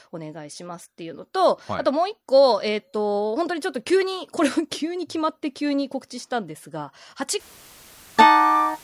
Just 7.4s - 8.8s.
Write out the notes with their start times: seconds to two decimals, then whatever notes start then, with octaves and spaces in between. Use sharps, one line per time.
8.19 D#4 F#5 A5 D6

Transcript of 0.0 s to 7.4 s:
お願いしますっていうのと、はいあともう一個、えっ、と、本当にちょっと急に、これは急に決まって急に告知したんですが、8